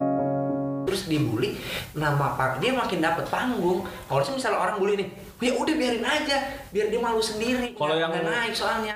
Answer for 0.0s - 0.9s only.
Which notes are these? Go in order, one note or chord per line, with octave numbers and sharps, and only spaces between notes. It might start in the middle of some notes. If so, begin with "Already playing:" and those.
Already playing: C#3 F#3 C#4 D#5 F5
C#3 C#5
C#3